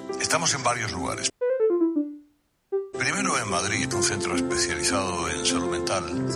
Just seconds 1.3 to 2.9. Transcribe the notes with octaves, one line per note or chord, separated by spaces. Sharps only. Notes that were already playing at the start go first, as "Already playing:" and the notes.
B4
C5
A4
F4
E4
D4
G4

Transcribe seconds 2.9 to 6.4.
Primero en Madrid, un centro especializado en salud mental.